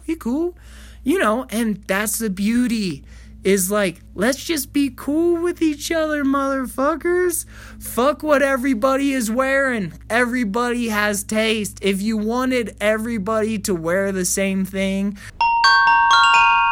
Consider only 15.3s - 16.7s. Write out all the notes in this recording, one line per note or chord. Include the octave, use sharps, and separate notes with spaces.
A#5
C#6 G6
A#5
C#6 F6
F7
A#5 D#7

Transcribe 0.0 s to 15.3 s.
He cool. You know, and that's the beauty is like, let's just be cool with each other, motherfuckers. Fuck what everybody is wearing. Everybody has taste. If you wanted everybody to wear the same thing,